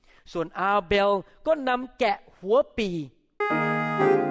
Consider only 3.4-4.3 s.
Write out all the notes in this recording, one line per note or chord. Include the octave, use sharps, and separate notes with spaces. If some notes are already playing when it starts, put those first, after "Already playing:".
Already playing: G#4
D#3 A#3 D#4 A#4
D3 G#3 C4 F4 G4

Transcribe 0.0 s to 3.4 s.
ส่วนอาเบลก็นำแกะหัวปี